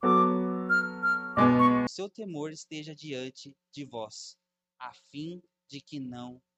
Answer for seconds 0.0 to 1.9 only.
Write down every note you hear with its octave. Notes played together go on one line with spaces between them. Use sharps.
F#3 B3 F#4 A4 D6
F6
F6
B2 G#3 B3 D6
C#6